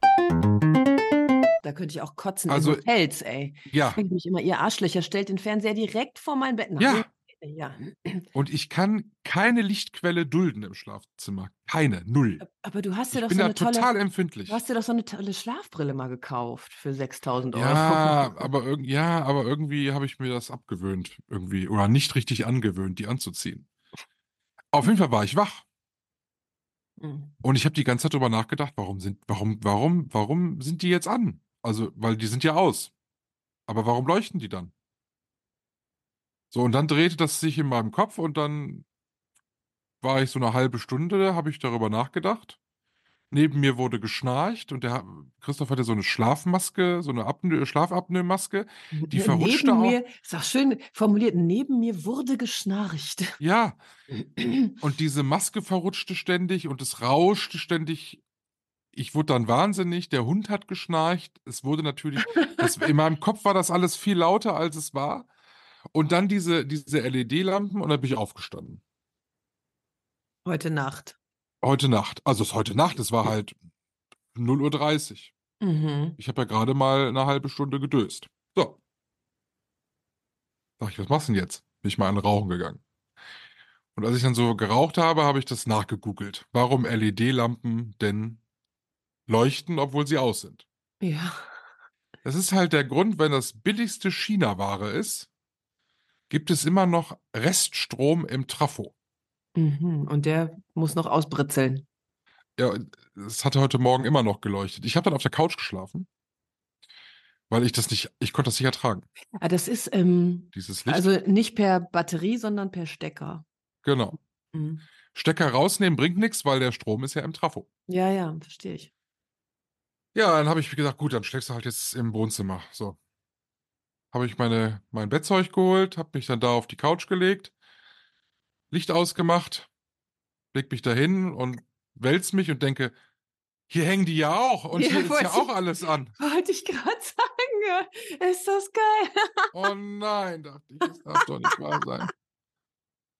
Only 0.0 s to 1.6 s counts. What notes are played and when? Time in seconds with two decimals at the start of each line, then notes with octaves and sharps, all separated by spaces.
0.03 G5
0.18 F4
0.30 E2
0.43 G#2
0.62 D#3
0.75 C4
0.86 C#4
0.98 A4
1.12 D4
1.29 C4
1.43 E5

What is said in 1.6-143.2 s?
Da könnte ich auch kotzen Also- in Hotels, ey. Ja, Ich mich immer, ihr Arschlöcher stellt den Fernseher direkt vor mein Bett. Nein. Ja. Ja. und ich kann keine Lichtquelle dulden im Schlafzimmer. Keine, null. Aber du hast dir Ich doch bin so eine tolle, total empfindlich. du hast dir doch so eine tolle Schlafbrille mal gekauft für 6000 Euro. Ja, aber, irg ja, aber irgendwie habe ich mir das abgewöhnt, irgendwie, oder nicht richtig angewöhnt, die anzuziehen. Auf jeden Fall war ich wach. Mhm. Und ich habe die ganze Zeit drüber nachgedacht, warum sind, warum, warum, warum sind die jetzt an? Also, weil die sind ja aus. Aber warum leuchten die dann? So, und dann drehte das sich in meinem Kopf und dann war ich so eine halbe Stunde, habe ich darüber nachgedacht. Neben mir wurde geschnarcht und der Christoph hatte so eine Schlafmaske, so eine Apnoe, Schlafapnoe-Maske. Die verrutschte neben auch. mir, ist auch schön formuliert, neben mir wurde geschnarcht. Ja, und diese Maske verrutschte ständig und es rauschte ständig. Ich wurde dann wahnsinnig, der Hund hat geschnarcht. Es wurde natürlich, das, in meinem Kopf war das alles viel lauter, als es war. Und dann diese, diese LED-Lampen und dann bin ich aufgestanden. Heute Nacht. Heute Nacht. Also es ist heute Nacht, es war halt 0.30 Uhr. Mhm. Ich habe ja gerade mal eine halbe Stunde gedöst. So. Sag ich, was machst du denn jetzt? Bin ich mal an Rauchen gegangen. Und als ich dann so geraucht habe, habe ich das nachgegoogelt. Warum LED-Lampen denn leuchten, obwohl sie aus sind? Ja. Das ist halt der Grund, wenn das billigste China-Ware ist, gibt es immer noch Reststrom im Trafo. Mhm. Und der muss noch ausbritzeln. Ja, es hatte heute Morgen immer noch geleuchtet. Ich habe dann auf der Couch geschlafen, weil ich das nicht, ich konnte das nicht ertragen, Ah, das ist ähm, dieses Licht. also nicht per Batterie, sondern per Stecker. genau. Mhm. Stecker rausnehmen bringt nichts, weil der Strom ist ja im Trafo. Ja, ja, verstehe ich. Ja, dann habe ich gesagt, gut, dann schläfst du halt jetzt im Wohnzimmer. So. Habe ich meine, mein Bettzeug geholt, habe mich dann da auf die Couch gelegt, Licht ausgemacht, leg mich dahin und wälz mich und denke, hier hängen die ja auch und Ja, hier ist ja auch alles an. Wollte ich gerade sagen. Ist das geil? Oh nein, dachte ich, das darf doch nicht wahr sein.